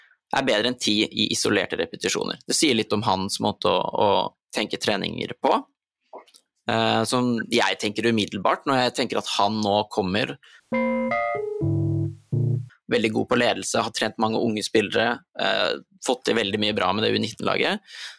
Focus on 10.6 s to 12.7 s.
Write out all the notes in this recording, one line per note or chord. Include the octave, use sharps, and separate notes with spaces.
A#3 C5 B5 C7
D5 F5 D#6 B6 C7
G#4 A4
G#2 D3 E4
A#2 D3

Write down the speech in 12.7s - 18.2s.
veldig god på ledelse, har trent mange unge spillere, uh, fått til veldig mye bra med det U19-laget.